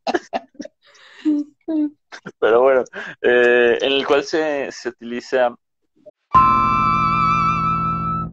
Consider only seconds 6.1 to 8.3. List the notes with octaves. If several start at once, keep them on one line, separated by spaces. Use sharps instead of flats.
E1 A1 C6 D6 E6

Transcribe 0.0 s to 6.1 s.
Pero bueno, eh, en el cual se, se utiliza,